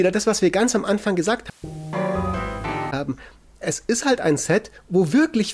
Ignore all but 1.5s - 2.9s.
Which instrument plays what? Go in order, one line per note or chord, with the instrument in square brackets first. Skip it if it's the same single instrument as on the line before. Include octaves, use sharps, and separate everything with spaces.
[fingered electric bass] D#3
[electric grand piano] F#3 [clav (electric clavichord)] A#3 F4 G4 [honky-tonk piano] C#5 D5 B5
[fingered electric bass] B1 F2 F3 [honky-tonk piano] D#6
[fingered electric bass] G#1 G#2 [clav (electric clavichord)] E3 C4 [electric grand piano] E4 C5
[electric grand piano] D3 D#4 [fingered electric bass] E3 B3 [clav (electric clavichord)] F4 G4 A4